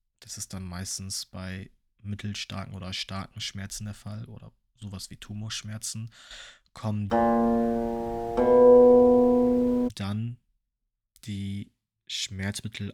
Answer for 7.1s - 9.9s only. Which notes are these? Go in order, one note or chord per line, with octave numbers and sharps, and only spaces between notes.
A#2
B2